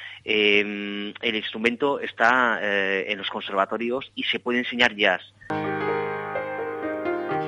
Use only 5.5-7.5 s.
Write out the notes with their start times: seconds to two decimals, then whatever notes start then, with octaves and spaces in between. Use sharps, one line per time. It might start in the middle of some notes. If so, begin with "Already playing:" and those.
Already playing: G#2 D#3
5.64 G4
5.80 G#4
5.88 A#4
6.35 C5
6.58 A#4
6.83 D#4
7.05 F4
7.29 D#3 G4